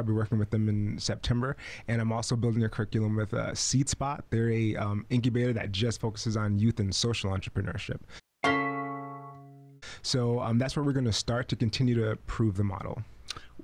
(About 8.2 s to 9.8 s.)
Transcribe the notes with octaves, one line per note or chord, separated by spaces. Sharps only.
C#3 C#4 A4 F5 A#5 C6 C#6 B6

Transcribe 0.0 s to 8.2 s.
I'll be working with them in September, and I'm also building a curriculum with uh, Seed Spot. They're a um, incubator that just focuses on youth and social entrepreneurship.